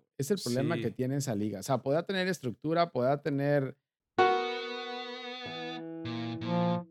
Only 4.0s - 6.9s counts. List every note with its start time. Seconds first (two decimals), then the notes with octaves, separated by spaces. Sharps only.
4.18 B3 F#4 A#4
5.46 E3
6.05 A#2
6.41 A#2 F3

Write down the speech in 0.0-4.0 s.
güey. Es el problema que tiene esa liga. O sea, podrá tener estructura, podrá tener